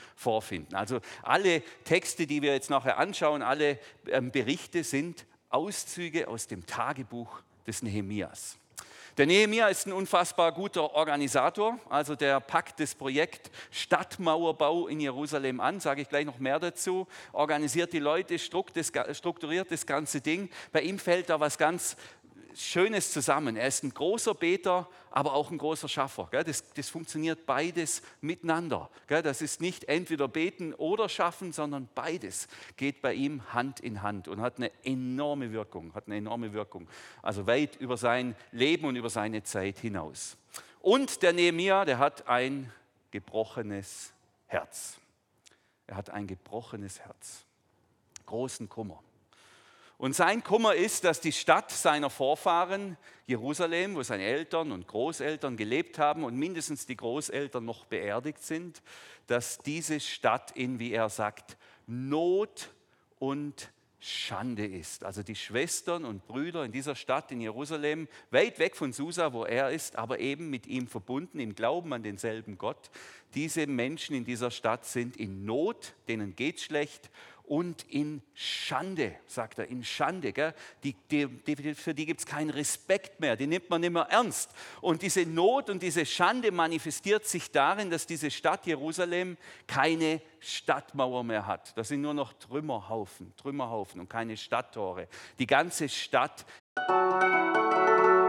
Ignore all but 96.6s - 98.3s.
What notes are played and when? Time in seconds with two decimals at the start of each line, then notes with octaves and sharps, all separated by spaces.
96.77 F#5
96.88 F#3 A5
97.11 F#3
97.21 F#5
97.33 E4
97.54 A3 F#5
97.71 F#3 E5
97.87 A4
97.98 F#3
98.04 A4